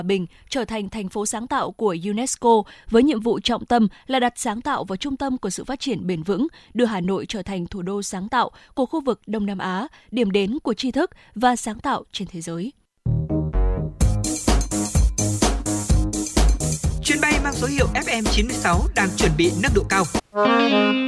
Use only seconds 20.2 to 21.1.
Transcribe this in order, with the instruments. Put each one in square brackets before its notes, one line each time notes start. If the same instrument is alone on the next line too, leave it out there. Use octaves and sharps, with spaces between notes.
[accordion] G#3
[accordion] A#3 [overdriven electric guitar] C4
[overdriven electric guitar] C#4
[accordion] G#3 [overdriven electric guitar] C4